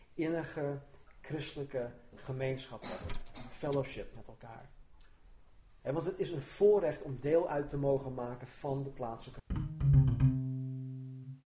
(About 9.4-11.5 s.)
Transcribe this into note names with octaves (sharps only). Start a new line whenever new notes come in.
F3
D#3
C#3
C3
A#2
C3